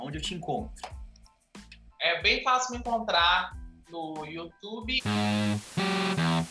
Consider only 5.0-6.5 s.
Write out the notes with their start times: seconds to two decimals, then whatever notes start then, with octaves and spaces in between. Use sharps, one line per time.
5.06 G#2
5.78 F#3 G4
6.17 E2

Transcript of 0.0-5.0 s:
Aonde eu te encontro? É bem fácil me encontrar no YouTube.